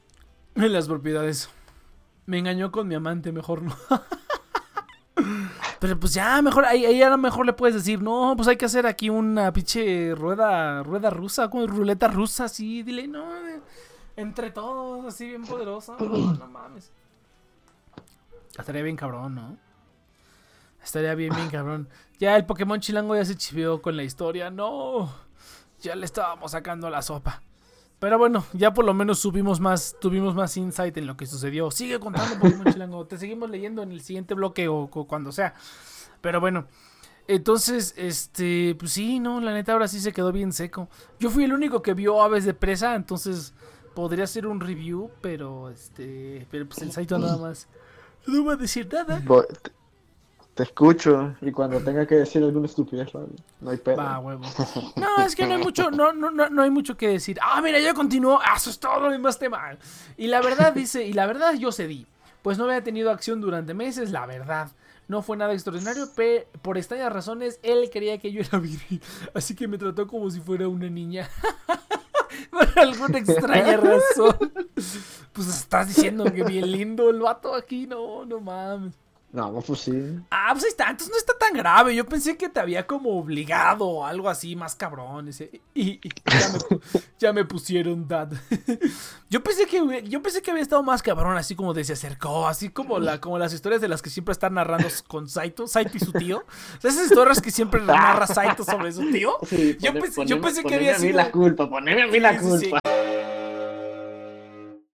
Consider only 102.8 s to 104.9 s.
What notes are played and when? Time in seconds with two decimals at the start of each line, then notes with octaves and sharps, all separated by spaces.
102.85 G#2 D5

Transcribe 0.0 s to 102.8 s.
Las propiedades. Me engañó con mi amante, mejor no. Pero pues ya, mejor, ahí, ahí a lo mejor le puedes decir, no, pues hay que hacer aquí una pinche rueda, rueda rusa, como ruleta rusa, así, dile, no, entre todos, así bien poderosa. No, no mames. Estaría bien cabrón, ¿no? Estaría bien, bien cabrón. Ya el Pokémon chilango ya se chivió con la historia, no. Ya le estábamos sacando la sopa. Pero bueno, ya por lo menos subimos más, tuvimos más insight en lo que sucedió. Sigue contando Pokémon Chilango. Te seguimos leyendo en el siguiente bloque o, cuando sea. Pero bueno. Entonces, este, pues sí, no, la neta ahora sí se quedó bien seco. Yo fui el único que vio aves de presa, entonces podría hacer un review, pero este, pero pues el nada más no va a decir nada. Te, escucho y cuando tenga que decir alguna estupidez, no hay pedo. Va, huevo. No, es que no hay mucho, no, no, no, no hay mucho que decir. Ah, mira, ya continuó. Ah, eso es todo lo más tema. Y la verdad dice, y la verdad yo cedí. Pues no había tenido acción durante meses, la verdad. No fue nada extraordinario, pero por extrañas razones él creía que yo era virgen. Así que me trató como si fuera una niña. por alguna extraña razón. Pues estás diciendo que bien lindo el vato aquí, no, no mames. No, pues sí. Ah, pues ahí está, entonces no está tan grave. Yo pensé que te había como obligado o algo así, más cabrón. ese- Y, y ya, me, ya me pusieron dad. Yo pensé que yo pensé que había estado más cabrón, así como de se acercó, así como la, como las historias de las que siempre están narrando con Saito, Saito y su tío. O sea, esas historias que siempre narra Saito sobre su tío. Sí, Yo pone- pensé- yo poneme- pensé que poneme había a mí sido- la culpa, poneme a mí la Sí, sí, culpa.